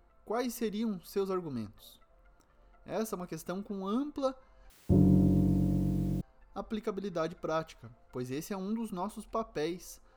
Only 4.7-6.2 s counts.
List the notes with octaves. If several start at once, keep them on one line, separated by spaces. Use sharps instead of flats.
F#1 F#2 D3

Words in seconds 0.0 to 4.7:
quais seriam seus argumentos? Essa é uma questão com ampla